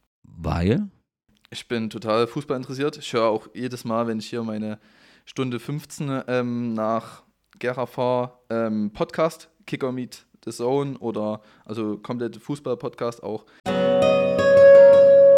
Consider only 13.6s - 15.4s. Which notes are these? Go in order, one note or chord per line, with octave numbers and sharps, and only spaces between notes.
C#3 F#3 B3 F#5
D#5
C#5
C#5
A#4
C#5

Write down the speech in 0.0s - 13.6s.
Weil? Ich bin total Fußball interessiert. Ich höre auch jedes Mal, wenn ich hier meine Stunde 15 ähm, nach Gera fahre, ähm, Podcast, Kicker Meet The Zone oder also komplette Fußball-Podcast auch.